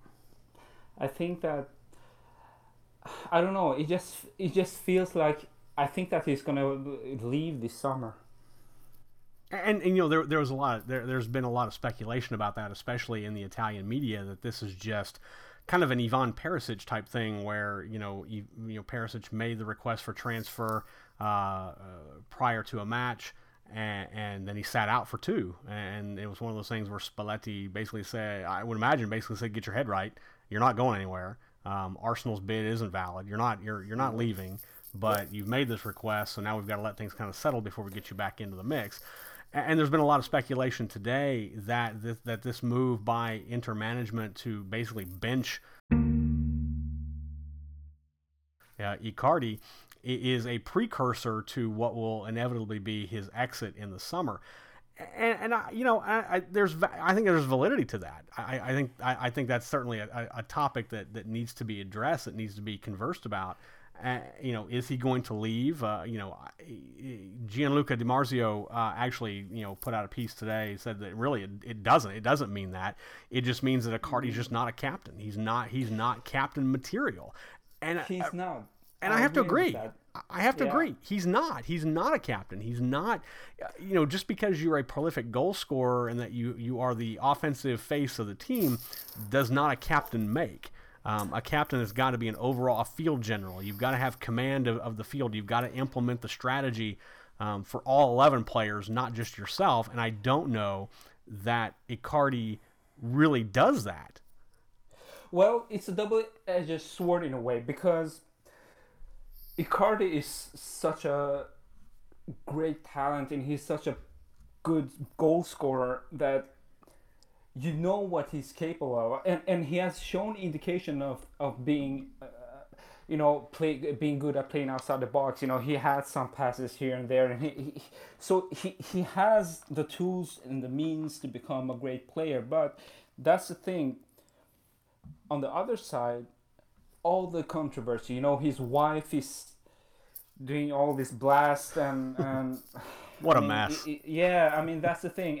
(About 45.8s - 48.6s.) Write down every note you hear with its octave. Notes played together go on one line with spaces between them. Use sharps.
D2 A#3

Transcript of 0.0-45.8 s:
I think that I don't know. It just it just feels like I think that he's gonna leave this summer and, and you know there, there was a lot of, there, there's been a lot of speculation about that especially in the italian media that this is just kind of an ivan perisic type thing where you know you, you know perisic made the request for transfer uh, uh, prior to a match and, and, then he sat out for two. And it was one of those things where spalletti basically said i would imagine basically said get your head right. You're not going anywhere. Um, arsenal's bid isn't valid. You're not you're, you're not leaving but you've made this request so now we've got to let things kind of settle before we get you back into the mix and there's been a lot of speculation today that this, that this move by Inter management to basically bench